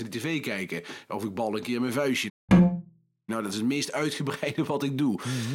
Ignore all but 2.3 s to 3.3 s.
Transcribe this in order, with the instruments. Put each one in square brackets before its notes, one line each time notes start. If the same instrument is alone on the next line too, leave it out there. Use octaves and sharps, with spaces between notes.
[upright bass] F3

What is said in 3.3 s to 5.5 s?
Nou, dat is het meest uitgebreide wat ik doe.